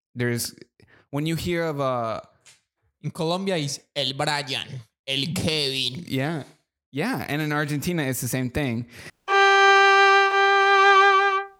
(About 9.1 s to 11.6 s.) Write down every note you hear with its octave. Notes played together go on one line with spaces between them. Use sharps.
G4
G4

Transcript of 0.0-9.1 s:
There's when you hear of a In Colombia is El Brian, El Kevin. yeah. Yeah, and in Argentina it's the same thing.